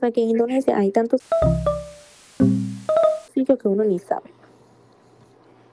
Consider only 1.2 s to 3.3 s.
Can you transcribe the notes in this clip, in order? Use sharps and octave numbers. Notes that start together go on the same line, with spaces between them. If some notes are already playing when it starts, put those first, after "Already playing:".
E5
C2 C3 E3 D#5
D5
A#2 G3 C4
D#5
E5
D#5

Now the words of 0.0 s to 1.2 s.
sabes que en Indonesia hay tantos